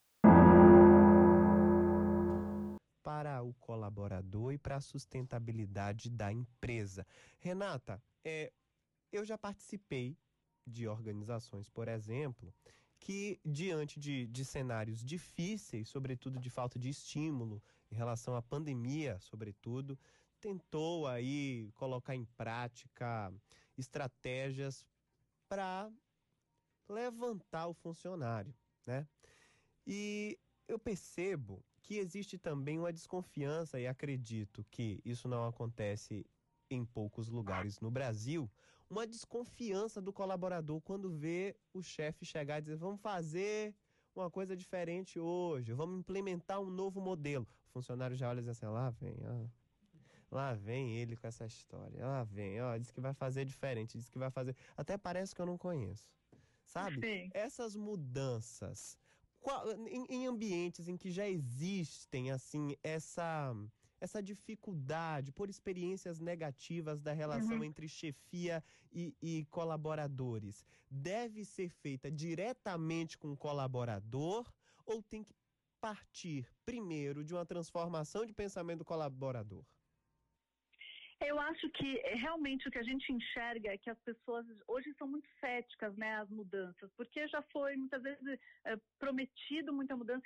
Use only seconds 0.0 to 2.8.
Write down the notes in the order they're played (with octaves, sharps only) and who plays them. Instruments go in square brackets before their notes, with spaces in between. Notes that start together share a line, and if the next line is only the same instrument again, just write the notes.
[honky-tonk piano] G#1 F2 F3